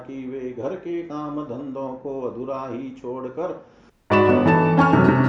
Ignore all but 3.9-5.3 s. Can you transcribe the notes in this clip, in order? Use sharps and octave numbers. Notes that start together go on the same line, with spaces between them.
G#2 F#4 D5 B5 C#6 E7
G1 B3
E3 A4 A5 E7
C#4 G#5 C#6 F6
F#2 C3
C3